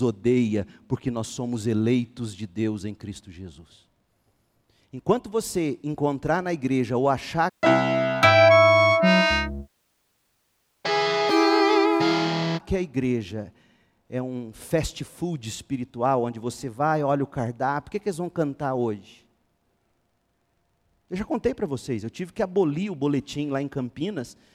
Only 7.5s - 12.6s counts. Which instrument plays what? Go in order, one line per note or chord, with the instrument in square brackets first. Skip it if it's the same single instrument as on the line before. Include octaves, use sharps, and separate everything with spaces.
[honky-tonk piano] C2 E4 E5
[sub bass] G#2 [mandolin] E4 [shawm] G5 [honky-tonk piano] E6
[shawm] C#6
[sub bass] F#3 [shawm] D#4
[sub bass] C#2
[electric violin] G#4 [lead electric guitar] E5 G#5
[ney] E4 [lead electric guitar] G4
[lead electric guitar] E3 F5